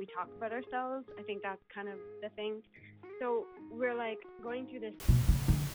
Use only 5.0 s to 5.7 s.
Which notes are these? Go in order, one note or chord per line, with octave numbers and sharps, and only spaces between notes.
B2
C#3
D3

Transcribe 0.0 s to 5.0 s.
we talk about ourselves. I think that's kind of the thing. So we're like going through this